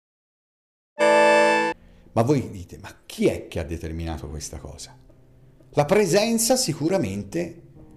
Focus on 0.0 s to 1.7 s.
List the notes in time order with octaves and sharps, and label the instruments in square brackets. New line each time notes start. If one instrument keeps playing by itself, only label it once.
[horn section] E3 A3 A5 [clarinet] D5